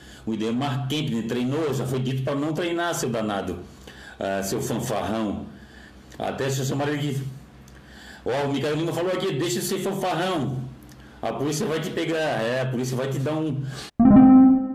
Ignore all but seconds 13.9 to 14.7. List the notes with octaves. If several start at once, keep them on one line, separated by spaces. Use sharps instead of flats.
A#3
C4
G#3
C4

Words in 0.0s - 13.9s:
O Edmar Kempner treinou, já foi dito para não treinar, seu danado. Ah, seu fanfarrão. Até se chamar ele. Ó, oh, o Miguel Lima falou aqui, deixa de ser fanfarrão. A polícia vai te pegar, é, a polícia vai te dar um,